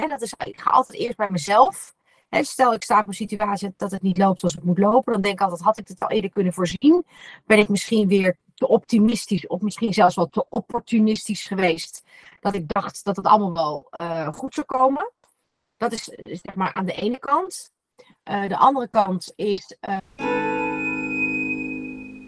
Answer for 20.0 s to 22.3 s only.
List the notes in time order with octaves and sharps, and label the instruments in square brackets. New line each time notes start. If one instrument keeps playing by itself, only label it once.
[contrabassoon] G#1 [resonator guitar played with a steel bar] C#4 A4 B4 [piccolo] D#7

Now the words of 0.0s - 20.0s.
Dat is, ik ga altijd eerst bij mezelf. Stel ik sta op een situatie dat het niet loopt zoals het moet lopen, dan denk ik altijd, had ik het al eerder kunnen voorzien? Ben ik misschien weer te optimistisch of misschien zelfs wel te opportunistisch geweest, dat ik dacht dat het allemaal wel uh, goed zou komen? Dat is zeg maar aan de ene kant. Uh, de andere kant is